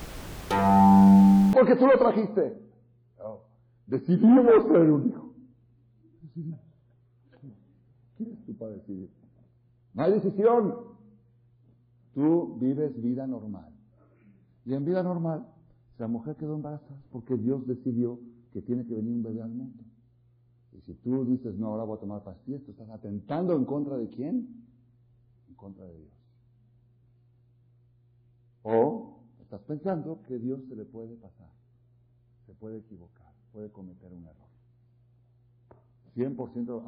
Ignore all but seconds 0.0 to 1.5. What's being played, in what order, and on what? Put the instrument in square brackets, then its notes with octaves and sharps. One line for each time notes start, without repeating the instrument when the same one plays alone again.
[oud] G2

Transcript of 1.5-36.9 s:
porque tú lo trajiste. Decidimos ser un hijo. ¿Quién es tú para decidir? No hay decisión. Tú vives vida normal. Y en vida normal, la mujer quedó embarazada, porque Dios decidió que tiene que venir un bebé al mundo. Y si tú dices, no, ahora voy a tomar pastillas, tú estás atentando en contra de quién? En contra de Dios. O estás pensando que Dios se le puede pasar, se puede equivocar, puede cometer un error. 100%